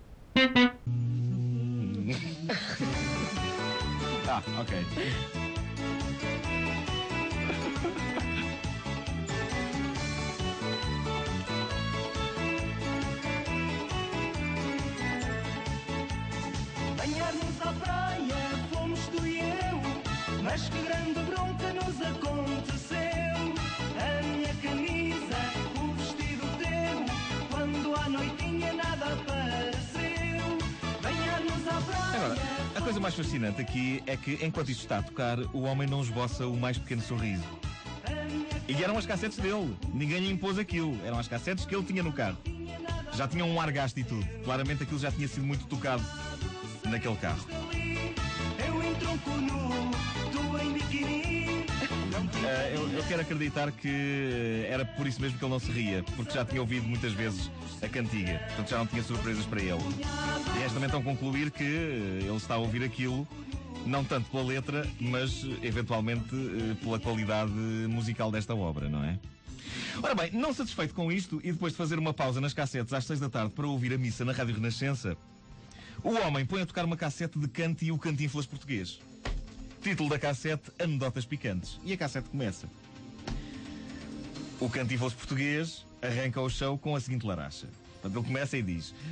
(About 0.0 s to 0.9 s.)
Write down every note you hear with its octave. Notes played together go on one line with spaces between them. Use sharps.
C4
B3